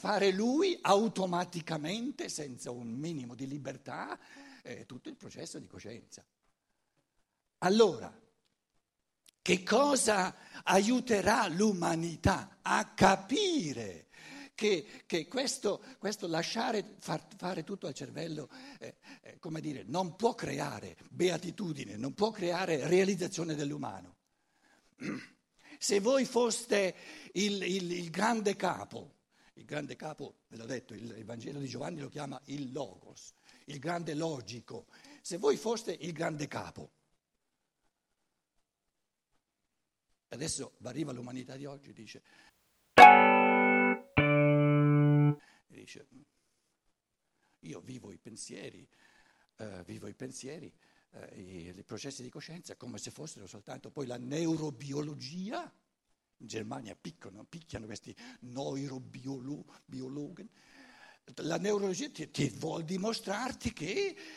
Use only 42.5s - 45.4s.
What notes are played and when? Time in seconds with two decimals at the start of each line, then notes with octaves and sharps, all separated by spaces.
42.98 G3 B3 A4 C#5 F#5 G#5
44.18 D3 D5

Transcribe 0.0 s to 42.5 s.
fare lui automaticamente, senza un minimo di libertà, eh, tutto il processo di coscienza. Allora, che cosa aiuterà l'umanità a capire che, che questo, questo, lasciare far, fare tutto al cervello, eh, eh, come dire, non può creare beatitudine, non può creare realizzazione dell'umano? Se voi foste il, il, il grande capo, il grande capo, ve l'ho detto, il, Vangelo di Giovanni lo chiama il Logos, il grande logico, se voi foste il grande capo, adesso arriva l'umanità di oggi, dice,